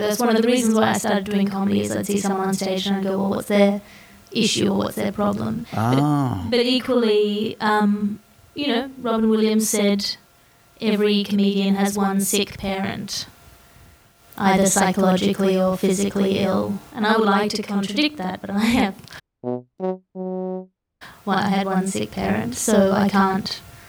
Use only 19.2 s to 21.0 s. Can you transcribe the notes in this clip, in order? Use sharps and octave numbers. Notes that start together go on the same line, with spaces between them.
B2
F#3
F#3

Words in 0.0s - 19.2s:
that's one of the reasons why I started doing comedy is I'd see someone on stage and I'd go, well, what's their issue or what's their problem? Oh. But, but equally, um, you know, Robin Williams said every comedian has one sick parent, either psychologically or physically ill, and I would like to contradict that, but I have,